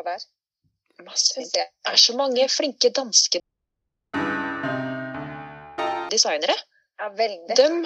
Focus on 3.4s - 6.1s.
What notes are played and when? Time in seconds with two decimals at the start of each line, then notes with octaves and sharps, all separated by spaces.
4.14 C#2 G2 E3
4.63 C3 D#4
5.14 D2
5.78 F4 A4 D#5 G5 A#5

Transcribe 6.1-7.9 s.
designere. Ja, veldig. De